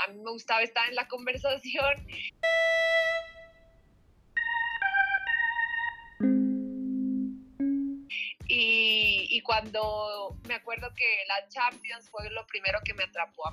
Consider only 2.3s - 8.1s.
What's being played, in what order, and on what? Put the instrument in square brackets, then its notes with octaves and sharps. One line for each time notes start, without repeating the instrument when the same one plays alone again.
[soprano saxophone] E5
[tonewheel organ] A#5
G5
A#5
[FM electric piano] G#3 C4
C#4